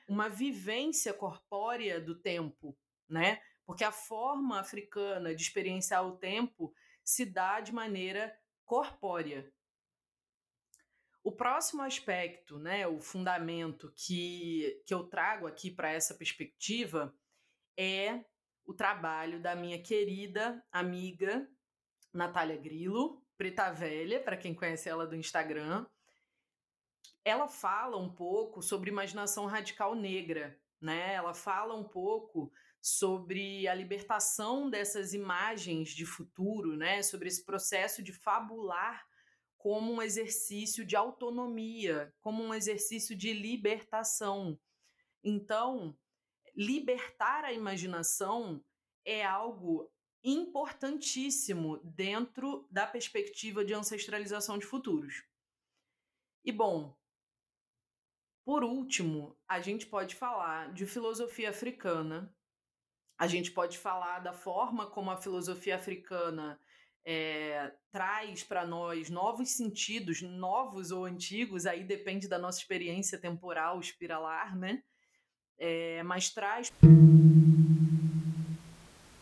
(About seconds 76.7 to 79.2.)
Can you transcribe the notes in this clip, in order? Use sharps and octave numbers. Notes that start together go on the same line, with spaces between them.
D#3 E3